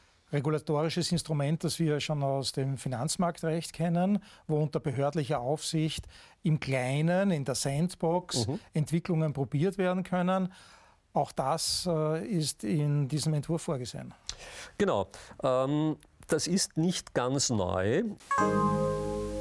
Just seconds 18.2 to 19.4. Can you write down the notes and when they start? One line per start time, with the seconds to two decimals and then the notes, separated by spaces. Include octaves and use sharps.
18.31 C#5
18.38 G#1 G2 D#3 G#3 G#4 C5